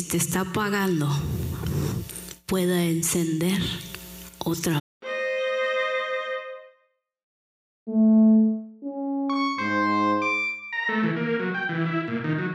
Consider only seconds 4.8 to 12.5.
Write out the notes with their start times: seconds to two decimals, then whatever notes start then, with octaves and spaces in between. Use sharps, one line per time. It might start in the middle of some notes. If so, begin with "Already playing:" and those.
5.03 C5 D#5
7.88 A3
8.83 C#4
9.29 C#6
9.58 G#2 C5
10.22 D6
10.73 A#5
10.88 A3
11.03 E3
11.16 A#3
11.40 F#3
11.54 G5
11.69 E3
11.86 E4
12.08 A#2
12.24 D#3
12.38 F#3